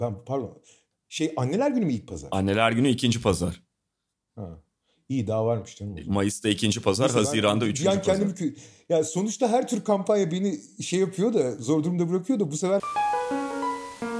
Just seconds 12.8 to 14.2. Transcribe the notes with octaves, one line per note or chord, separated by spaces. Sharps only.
D6
G#5
B4
C#4
A#4
B5
A#3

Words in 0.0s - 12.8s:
Ben pardon. Şey anneler günü mü ilk pazar? Anneler günü ikinci pazar. Ha. İyi daha varmış canım. Mayıs'ta ikinci pazar, ben Haziran'da bir üçüncü an pazar. kendimi kö- ya sonuçta her tür kampanya beni şey yapıyor da zor durumda bırakıyor da bu sefer